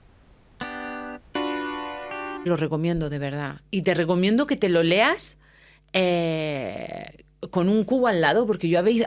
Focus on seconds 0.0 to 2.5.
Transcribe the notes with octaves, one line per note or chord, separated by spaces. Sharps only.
B3 D4 G4
D4 F4 F#4 B4
G4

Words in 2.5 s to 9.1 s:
lo recomiendo de verdad. Y te recomiendo que te lo leas eh, con un cubo al lado, porque yo habéis,